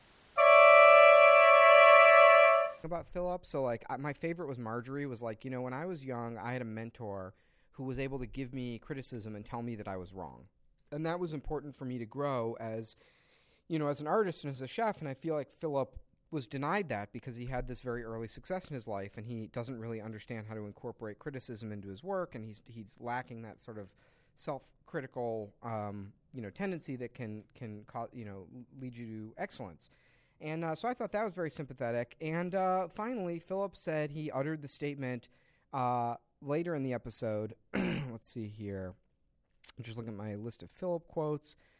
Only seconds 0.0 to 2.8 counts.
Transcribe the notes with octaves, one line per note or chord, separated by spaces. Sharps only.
C#5 D5 E5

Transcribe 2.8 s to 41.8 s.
about Phillip. So like my favorite was Marjorie was like, you know, when I was young, I had a mentor who was able to give me criticism and tell me that I was wrong, and that was important for me to grow as, you know, as an artist and as a chef. And I feel like Phillip was denied that because he had this very early success in his life, and he doesn't really understand how to incorporate criticism into his work, and he's he's lacking that sort of self-critical, um, you know, tendency that can can cause you know lead you to excellence. And uh, so I thought that was very sympathetic. And uh, finally, Phillip said he uttered the statement uh, later in the episode. let's see here. I'm just looking at my list of Phillip quotes.